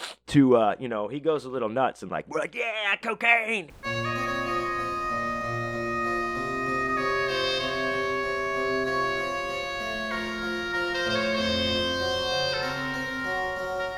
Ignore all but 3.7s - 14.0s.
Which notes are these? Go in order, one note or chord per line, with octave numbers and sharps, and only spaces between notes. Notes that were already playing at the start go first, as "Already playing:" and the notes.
A#2 C#5
D#5
C4
C#5
F3 D#5
F3
A#2
A#2
A#2
F3
C3
C3
D#5
C3 C#5
F3 C5
C3 C#5
C3
C3
C3
F3 C#5
F3
F3
A3
F3 A#4
F3
F3 A#4
C5
A2 C5
C#5
F2 C5
F2
F#3
C#3
A4
C4 A#4
C4
F#3
F#3
A#4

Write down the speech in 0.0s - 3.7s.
to uh, you know, he goes a little nuts and like, we're like, yeah, cocaine,